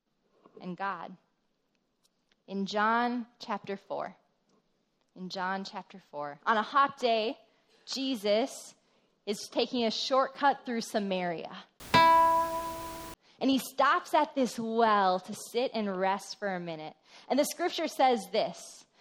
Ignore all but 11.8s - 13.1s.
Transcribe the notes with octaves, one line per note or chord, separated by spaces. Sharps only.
E4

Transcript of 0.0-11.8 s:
and God. In John chapter 4. In John chapter 4. On a hot day, Jesus is taking a shortcut through Samaria.